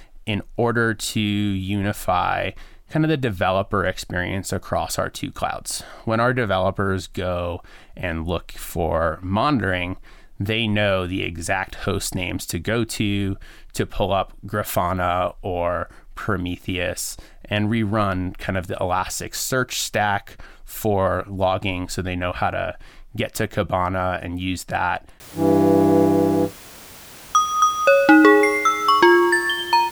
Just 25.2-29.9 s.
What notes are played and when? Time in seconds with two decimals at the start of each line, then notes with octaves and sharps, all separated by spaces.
25.34 G2 E3
27.35 D#6
27.62 D#6
27.87 C#5
28.09 D#4
28.25 G#4
28.43 C7
28.65 E6
28.88 C#6
29.02 F4
29.32 A6
29.49 G7
29.73 A#5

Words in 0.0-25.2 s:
in order to unify kind of the developer experience across our two clouds. When our developers go and look for monitoring, they know the exact host names to go to to pull up Grafana or Prometheus and rerun kind of the Elasticsearch stack for logging so they know how to get to Kibana and use that.